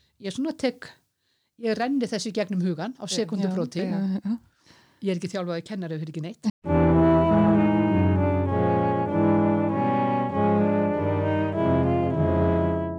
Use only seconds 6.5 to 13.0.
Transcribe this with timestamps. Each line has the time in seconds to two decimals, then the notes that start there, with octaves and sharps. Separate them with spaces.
6.66 E2 C3 E3 D4
6.96 E4
7.27 A2 E3 G#3
7.58 D#4
7.88 F#2 C#3 F#3
8.19 D4
8.50 A#2 F3 G#3 C#4
9.10 G#2 E3 G#3 D4
9.71 B2 G3 C#4
10.32 G#2 F3 G#3 C#4
10.63 D4
10.93 G2 D#3 G3
11.24 D#4
11.55 F2 C3 F3 G#3 E4
11.86 F4
12.16 F2 C#3 F3 G#3 E4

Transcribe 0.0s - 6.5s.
ég svona tek ég renni þessu gegnum hugan á sekundubróti ég er ekki þjálfaði kennari fyrir ekki neitt.